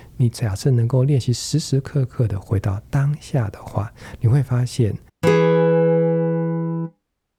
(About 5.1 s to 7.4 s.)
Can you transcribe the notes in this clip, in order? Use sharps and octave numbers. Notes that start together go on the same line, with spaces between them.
E3 G#4